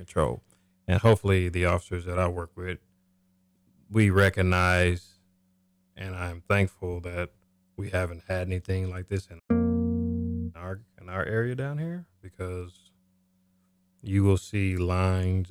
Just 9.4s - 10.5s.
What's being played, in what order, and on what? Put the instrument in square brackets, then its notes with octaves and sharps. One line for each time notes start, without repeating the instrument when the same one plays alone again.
[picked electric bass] F2 A#3